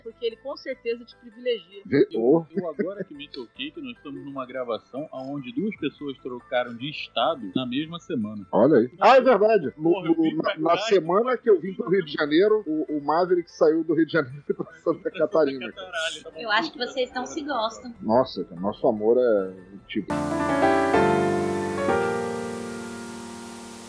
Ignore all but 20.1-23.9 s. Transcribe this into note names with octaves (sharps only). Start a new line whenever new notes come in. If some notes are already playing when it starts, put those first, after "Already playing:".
Already playing: F2 D3 A3 D4
E4
D4
C#4 E4
E4 G4
G2 D3 F3 A3 F4 A4
C#5
A#2 F3 A#3 G4 A#4